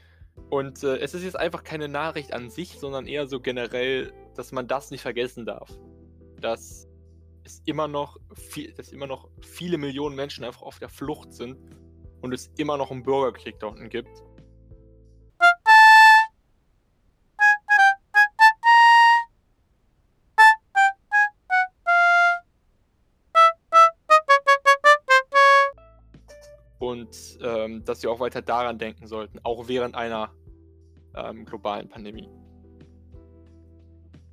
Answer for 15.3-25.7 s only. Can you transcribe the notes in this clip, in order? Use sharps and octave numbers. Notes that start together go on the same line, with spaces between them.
F5
A5
G#5
G#5
G5
G#5
A5
A#5
A5
G5
G#5
F#5
F5
E5
E5
D#5
C#5
C#5
C#5
D5
C5
C#5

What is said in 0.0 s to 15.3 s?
Und äh, es ist jetzt einfach keine Nachricht an sich, sondern eher so generell, dass man das nicht vergessen darf. Dass es immer noch, viel, dass immer noch viele Millionen Menschen einfach auf der Flucht sind und es immer noch einen Bürgerkrieg da unten gibt.